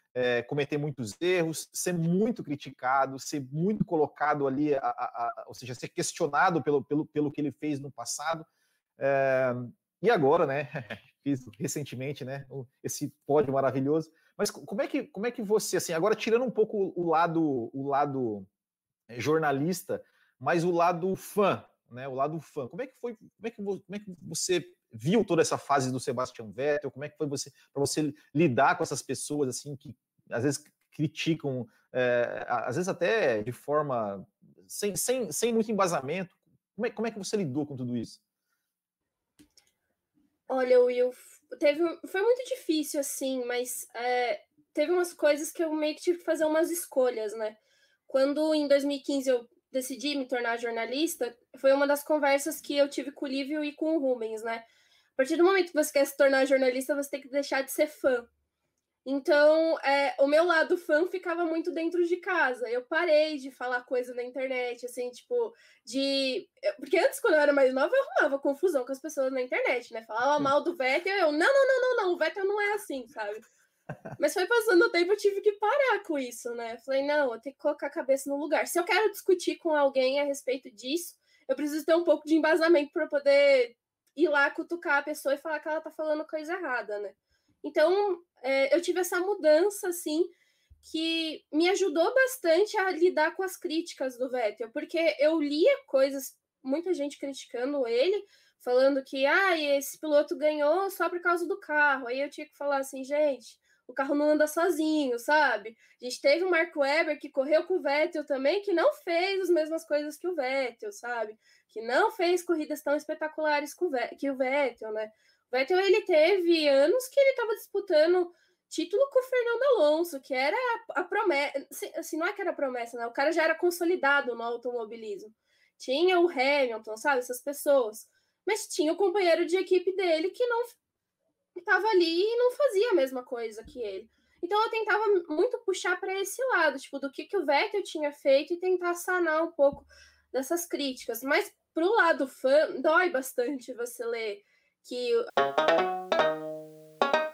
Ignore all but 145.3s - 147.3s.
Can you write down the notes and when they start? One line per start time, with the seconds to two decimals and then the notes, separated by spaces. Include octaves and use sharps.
145.37 C#3 C#4
145.58 D#3 D#4
145.68 E3 E4
145.78 F#3 F#4
146.12 E4
146.19 D#3 D#4
147.02 C#4
147.13 D#4